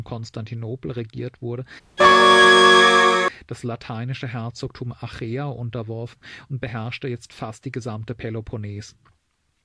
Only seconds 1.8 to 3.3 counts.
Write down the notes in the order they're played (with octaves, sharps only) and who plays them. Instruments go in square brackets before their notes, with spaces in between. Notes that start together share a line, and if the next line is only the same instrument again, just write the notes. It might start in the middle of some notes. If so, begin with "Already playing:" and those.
[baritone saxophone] F#3 [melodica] A#3 D6 [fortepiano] D5 C#6 [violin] G#6